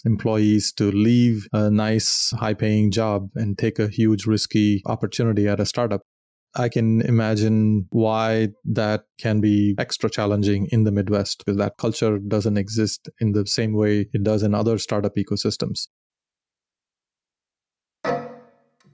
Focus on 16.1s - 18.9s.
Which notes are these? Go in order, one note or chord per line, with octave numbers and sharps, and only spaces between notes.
A#3 B3 C#4 D4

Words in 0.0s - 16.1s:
employees to leave a nice, high paying job and take a huge, risky opportunity at a startup. I can imagine why that can be extra challenging in the Midwest because that culture doesn't exist in the same way it does in other startup ecosystems.